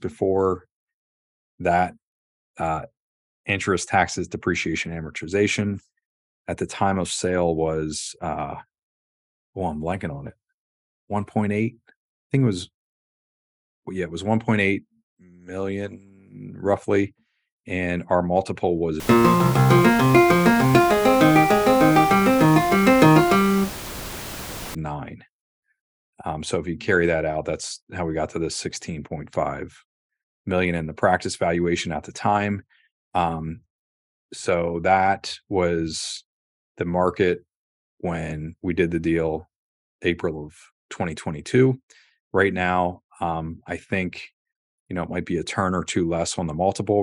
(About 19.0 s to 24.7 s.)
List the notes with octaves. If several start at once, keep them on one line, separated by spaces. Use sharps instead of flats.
A#2
F3
C2
C2
F3
A#3
C3
F4
F3
A#3
C3
F4
G#3
C4
D#3
G4
G#3
C4
D#3
G4
G3
C4
D#3
F4
G3
C4
D#3
F4
G3